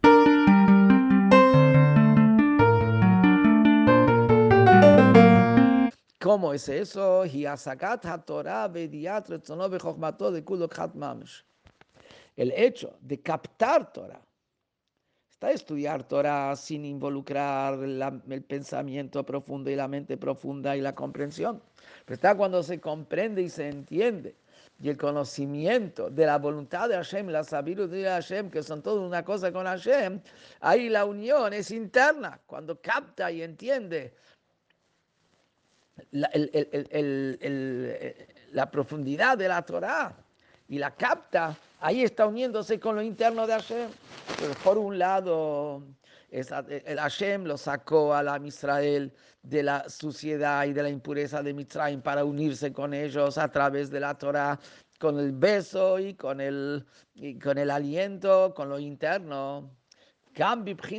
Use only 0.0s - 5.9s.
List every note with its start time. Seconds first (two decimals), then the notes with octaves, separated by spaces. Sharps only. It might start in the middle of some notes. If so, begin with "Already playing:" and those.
0.04 D4 A#4
0.26 D4
0.47 G3
0.68 G3
0.90 C4
1.10 G3
1.31 C4 C5
1.54 D3
1.74 D3
1.96 A3
2.17 A3
2.39 D4
2.59 A2 A#4
2.81 A2
3.02 F#3
3.24 D4
3.44 A3
3.65 D4
3.87 A#2 C5
4.07 A#2 A#4
4.29 A#2 A4
4.50 A2 G4
4.66 F#4
4.72 G3
4.82 D4
4.93 A2 C4
5.14 F#3 A#3
5.36 A#2
5.57 C4